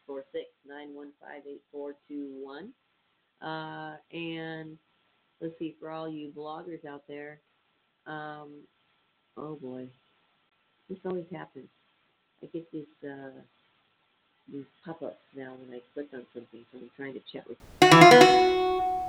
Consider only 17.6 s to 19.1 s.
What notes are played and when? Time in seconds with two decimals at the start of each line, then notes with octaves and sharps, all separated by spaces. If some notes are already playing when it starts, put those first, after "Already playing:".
17.82 F#4
17.91 E3
18.01 F4
18.11 B3
18.21 F#4